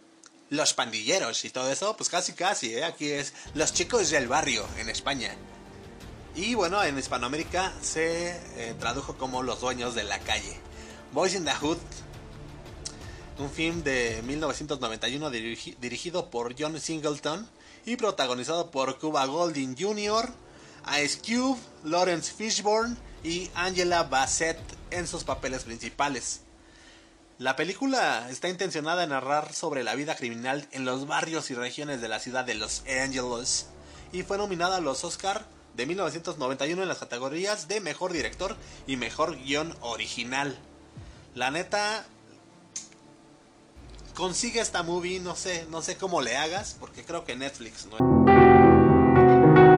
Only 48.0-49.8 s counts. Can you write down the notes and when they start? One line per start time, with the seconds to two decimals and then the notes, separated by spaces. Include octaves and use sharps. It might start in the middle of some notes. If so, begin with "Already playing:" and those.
Already playing: E2 C3 F#4
48.10 F1
48.27 G4
48.36 F1 F#4
48.62 E2
48.89 C3
49.16 C3 F#4
49.43 D#3
49.56 F#4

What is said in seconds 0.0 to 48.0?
los pandilleros y todo eso, pues casi casi, ¿eh? aquí es los chicos del barrio en España. Y bueno, en Hispanoamérica se eh, tradujo como Los dueños de la calle. Boys in the Hood, un film de 1991 dirigi dirigido por John Singleton y protagonizado por Cuba Golding Jr., Ice Cube, Lawrence Fishburne y Angela Bassett en sus papeles principales. La película está intencionada en narrar sobre la vida criminal en los barrios y regiones de la ciudad de Los Angeles y fue nominada a los Oscar de 1991 en las categorías de Mejor Director y Mejor Guión Original. La neta, consigue esta movie, no sé, no sé cómo le hagas, porque creo que Netflix no